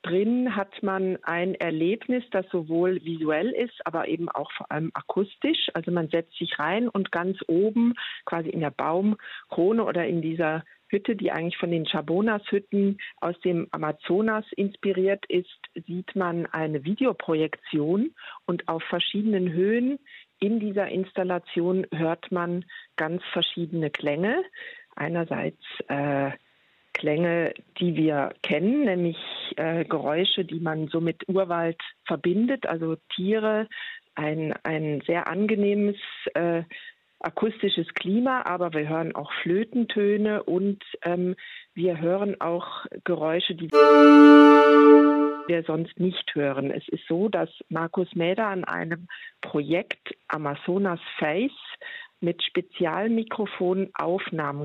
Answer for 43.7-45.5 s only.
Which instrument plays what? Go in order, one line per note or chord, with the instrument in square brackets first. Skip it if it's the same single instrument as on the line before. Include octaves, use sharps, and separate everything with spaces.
[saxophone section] D4 [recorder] A4